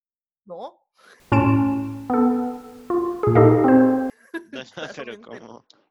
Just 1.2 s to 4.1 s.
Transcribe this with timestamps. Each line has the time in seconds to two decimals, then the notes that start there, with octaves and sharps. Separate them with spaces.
1.32 A2 C#4 A5 C6 D7 E7
2.10 B3 A4
2.90 F4
3.23 A#2 G#4
3.35 D#4 G4 A4 D#5 F5
3.64 C4 C5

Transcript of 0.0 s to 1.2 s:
No,